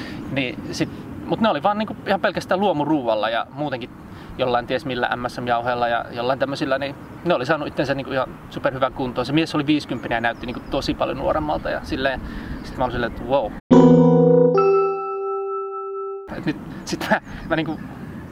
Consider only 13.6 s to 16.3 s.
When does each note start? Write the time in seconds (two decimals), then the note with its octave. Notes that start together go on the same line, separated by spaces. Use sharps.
13.71 E3 B3 C4 F#4 A#4 B4
14.55 G4 E6